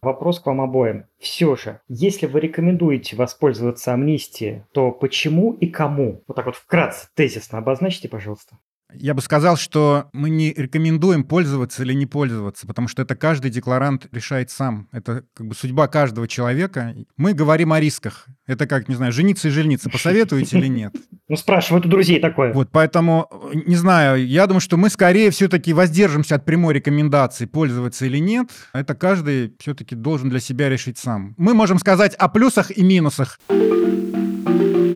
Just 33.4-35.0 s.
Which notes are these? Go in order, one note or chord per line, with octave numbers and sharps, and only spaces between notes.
G3 A#3 E4 G4
A4
F4
G3 A#3 E4
G3 A#3 E4
F3 A#3 E4 F4
G4
F3 F4